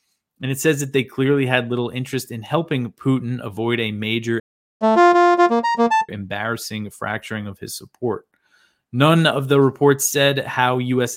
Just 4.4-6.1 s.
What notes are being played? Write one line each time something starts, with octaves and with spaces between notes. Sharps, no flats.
A3
F4
F4
F4
A#3
A#5
A#3
A5